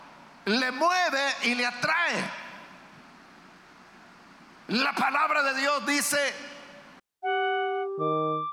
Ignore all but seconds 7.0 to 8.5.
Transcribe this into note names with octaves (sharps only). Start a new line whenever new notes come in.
G4 F#5
D#3 D6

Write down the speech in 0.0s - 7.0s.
le mueve y le atrae. La palabra de Dios dice